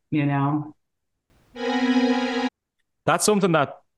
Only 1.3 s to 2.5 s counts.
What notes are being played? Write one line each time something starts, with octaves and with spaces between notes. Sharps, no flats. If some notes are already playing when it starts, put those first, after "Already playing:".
B3 C4 A#4 G#5 A#5 B5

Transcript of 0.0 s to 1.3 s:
You know,